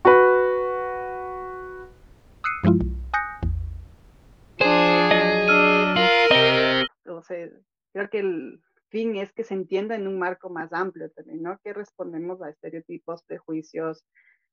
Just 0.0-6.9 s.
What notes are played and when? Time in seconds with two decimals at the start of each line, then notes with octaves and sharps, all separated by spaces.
0.05 F#4 B4
2.44 D#6 E6 F#6 C7 C#7 D#7
2.64 G2 F3 G#3 E4 F4
2.81 B1
3.14 G#5 D#6 F#6 G6 A#6 C#7
3.43 A1 E2
4.61 F3 D4 G#4 C5
5.11 F#3 D#5
5.48 D4 E6 F6 D#7
5.96 F4 A#4 F#7
6.31 C4 G4 D#5 A#6 G7